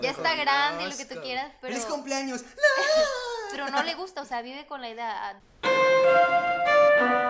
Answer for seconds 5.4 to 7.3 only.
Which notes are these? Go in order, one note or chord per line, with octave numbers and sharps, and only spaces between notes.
C5
F5
D5
B3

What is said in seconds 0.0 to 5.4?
ya está grande y lo que tú quieras, pero... ¡Feliz cumpleaños! pero no le gusta, o sea, vive con la idea.